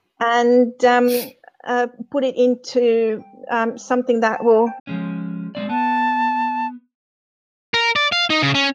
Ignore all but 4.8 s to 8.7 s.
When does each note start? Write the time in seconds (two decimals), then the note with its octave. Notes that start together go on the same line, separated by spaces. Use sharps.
4.87 F3 G#3 C#4
5.55 G#3 C4 D5
5.69 B3 A5
7.74 A#4
7.96 D5
8.12 F5
8.30 D#4
8.42 C#3
8.55 C#4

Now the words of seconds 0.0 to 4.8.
and um, uh, put it into um, something that will.